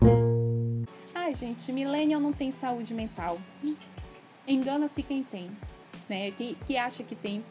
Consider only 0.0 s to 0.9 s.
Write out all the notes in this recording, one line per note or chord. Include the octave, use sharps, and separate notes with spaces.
A#2 A#3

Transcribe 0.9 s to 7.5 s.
Ai, gente, millennial não tem saúde mental. Engana-se quem tem, né? Que, que acha que tem.